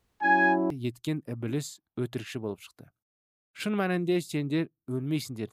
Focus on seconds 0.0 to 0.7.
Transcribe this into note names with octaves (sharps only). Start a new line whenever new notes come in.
F#3 C#4 E4 G#5